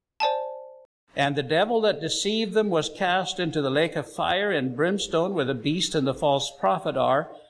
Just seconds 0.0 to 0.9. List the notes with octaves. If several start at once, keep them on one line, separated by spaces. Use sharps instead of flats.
C5 D5 G#5 A5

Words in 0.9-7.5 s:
And the devil that deceived them was cast into the lake of fire and brimstone where the beast and the false prophet are,